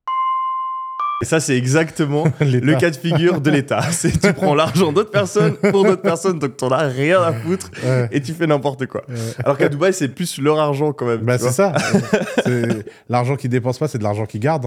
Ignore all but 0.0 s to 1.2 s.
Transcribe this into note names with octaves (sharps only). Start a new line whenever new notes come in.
C6
D6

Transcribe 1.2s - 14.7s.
Et ça, c'est exactement le cas de figure de l'État. C'est tu prends l'argent d'autres personnes pour d'autres personnes, donc t'en as rien à foutre Ouais. et tu fais n'importe quoi. Ouais. Alors qu'à Dubaï, c'est plus leur argent quand même. Bah, c'est ça. L'argent qu'ils dépensent pas, c'est de l'argent qu'ils gardent.